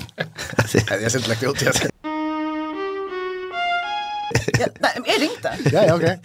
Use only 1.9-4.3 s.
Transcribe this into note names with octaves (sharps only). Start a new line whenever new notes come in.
D#4
G4
F#4
F5
G#5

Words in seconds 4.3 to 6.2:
Nej, men jag ringte. Ja, ja, okej.